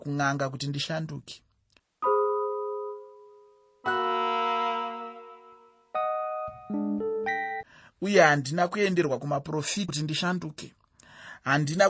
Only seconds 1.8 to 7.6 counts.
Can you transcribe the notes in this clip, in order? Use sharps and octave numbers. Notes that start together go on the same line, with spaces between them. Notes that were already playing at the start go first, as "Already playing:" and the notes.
G#4 C5 B5 D#6
A#3 F#4 B5 E6 F#6
D#5 F#5 D#6
G#3 D4
A4
G5 A#6 B6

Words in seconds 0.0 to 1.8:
kun'anga kuti ndishanduke